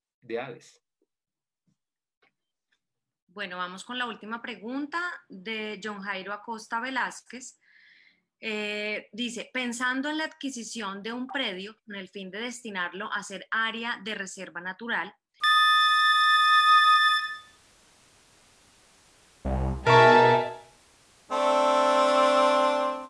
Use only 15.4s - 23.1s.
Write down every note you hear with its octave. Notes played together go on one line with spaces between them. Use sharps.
D#6 A6
C2
B2 D#4 G#4 A#4 E5 A5 C#6
A3 C4 D4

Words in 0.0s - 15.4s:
de aves. Bueno, vamos con la última pregunta de John Jairo Acosta Velázquez. Eh, dice, pensando en la adquisición de un predio con el fin de destinarlo a ser área de reserva natural,